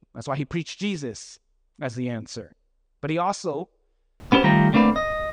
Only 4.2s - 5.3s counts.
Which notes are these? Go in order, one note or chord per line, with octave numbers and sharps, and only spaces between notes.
B3 C#4 G4 A4 C5
D#3 G3 A3 F4 G4 A#5
D3 A3 A#3 C4 B4 D5
D#5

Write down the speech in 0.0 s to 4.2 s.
That's why he preached Jesus as the answer. But he also